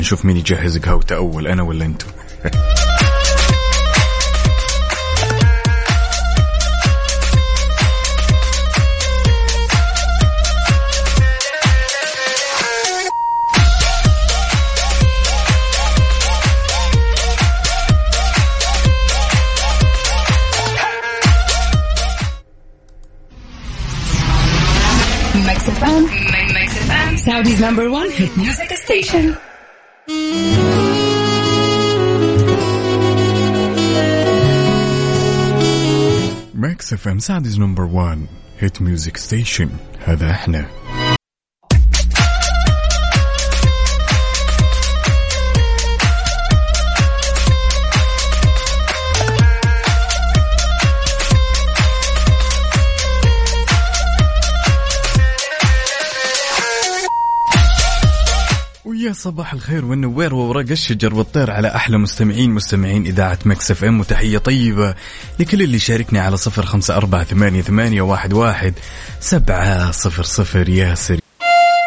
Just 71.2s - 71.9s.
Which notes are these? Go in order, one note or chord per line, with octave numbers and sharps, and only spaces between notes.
F5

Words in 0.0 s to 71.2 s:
نشوف مين يجهز قهوته أول أنا ولا أنتم؟ Saudi's number 1 hit music station Mix FM Saudi's number 1 hit music station هذا إحنا. صباح الخير والنوير وورق الشجر والطير على أحلى مستمعين مستمعين إذاعة مكس إف إم. وتحية طيبة لكل اللي شاركني على صفر خمسة أربعة ثمانية, ثمانية واحد, واحد سبعة صفر صفر. ياسر